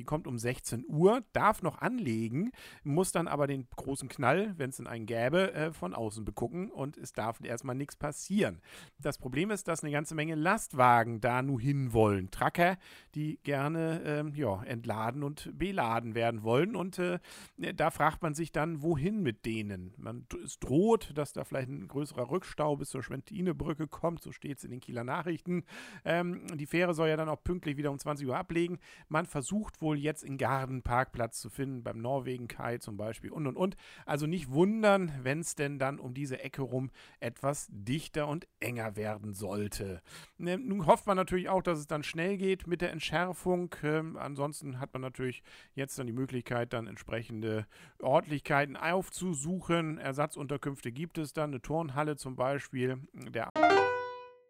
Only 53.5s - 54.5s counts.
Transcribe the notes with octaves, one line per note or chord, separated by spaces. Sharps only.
D#4
F5
G4
B4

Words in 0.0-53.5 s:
kommt um 16 Uhr, darf noch anlegen, muss dann aber den großen Knall, wenn es denn einen gäbe, äh, von außen begucken und es darf erstmal nichts passieren. Das Problem ist, dass eine ganze Menge Lastwagen da nur hinwollen. Tracker, die gerne äh, ja, entladen und beladen werden wollen. Und äh, da fragt man sich dann, wohin mit denen? Man, es droht, dass da vielleicht ein größerer Rückstau bis zur Schwentinebrücke kommt, so steht es in den Kieler Nachrichten. Ähm, die Fähre soll ja dann auch pünktlich wieder um 20 Uhr ablegen. Man versucht wohl jetzt in Garden Parkplatz zu finden, beim Norwegen Kai zum Beispiel und und und. Also nicht wundern, wenn es denn dann um diese Ecke rum etwas dichter und enger werden sollte. Ne, nun hofft man natürlich auch, dass es dann schnell geht mit der Entschärfung. Ähm, ansonsten hat man natürlich jetzt dann die Möglichkeit, dann entsprechende Örtlichkeiten aufzusuchen. Ersatzunterkünfte gibt es dann, eine Turnhalle zum Beispiel, der